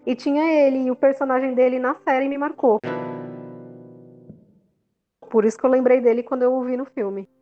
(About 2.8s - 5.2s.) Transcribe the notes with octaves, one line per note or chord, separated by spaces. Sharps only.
B2 D#3 F3 D4 E4 B4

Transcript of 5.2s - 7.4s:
Por isso que eu lembrei dele quando eu o vi no filme.